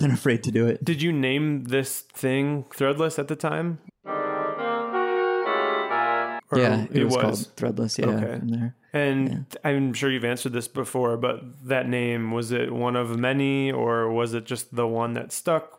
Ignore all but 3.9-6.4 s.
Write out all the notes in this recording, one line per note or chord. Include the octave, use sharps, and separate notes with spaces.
D3 D#3 G3 G#3 C4 D5
A#3 C4
F#4 A#4 G5
G#3 A3 C#4 E4 F4 G4
A#2 F4 A#4 D5 E5 G#5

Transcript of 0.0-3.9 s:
than afraid to do it. Did you name this thing Threadless at the time?